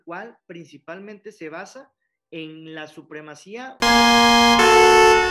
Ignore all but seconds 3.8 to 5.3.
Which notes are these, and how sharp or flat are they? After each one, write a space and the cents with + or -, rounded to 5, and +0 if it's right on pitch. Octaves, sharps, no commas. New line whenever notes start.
A#3 +20 G#5 +0 C6 +0
F#4 -20 A4 +0